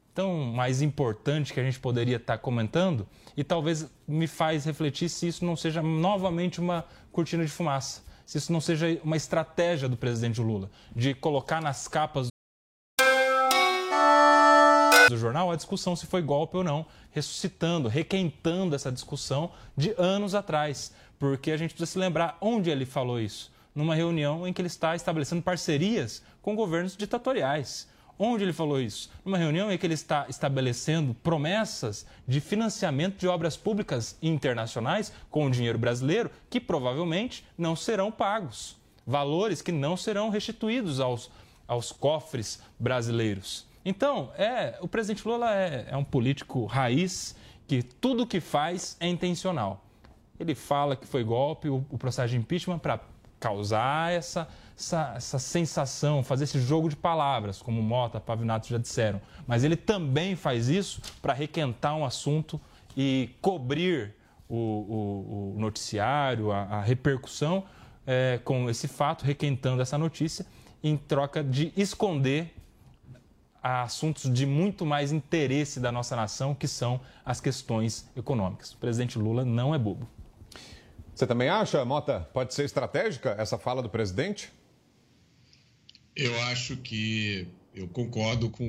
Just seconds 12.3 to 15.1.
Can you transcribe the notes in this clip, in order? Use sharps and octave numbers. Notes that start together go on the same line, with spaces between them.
C4
F#4
D4 D5 E5
B4 F5 F6